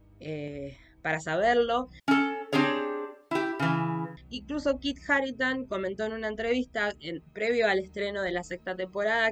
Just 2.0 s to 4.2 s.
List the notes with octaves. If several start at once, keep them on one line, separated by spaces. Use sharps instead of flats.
C#4 A4
C4 D4 G4 G#4 C#5
E4 G4
C#3 E3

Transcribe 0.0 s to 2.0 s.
eh, para saberlo.